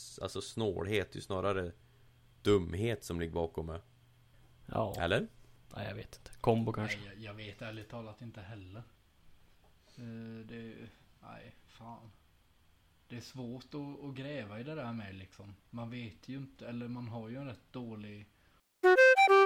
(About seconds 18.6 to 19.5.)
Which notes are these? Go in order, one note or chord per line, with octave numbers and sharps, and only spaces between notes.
F#4
C5
G5
G4